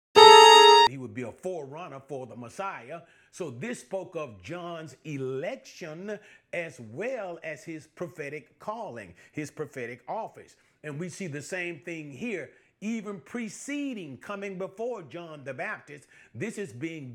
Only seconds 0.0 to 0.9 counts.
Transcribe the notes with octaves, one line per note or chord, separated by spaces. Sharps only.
G#4 A4 A#5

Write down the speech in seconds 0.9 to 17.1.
he would be a forerunner for the Messiah. So this spoke of John's election as well as his prophetic calling, his prophetic office. And we see the same thing here. Even preceding coming before John the Baptist, this is being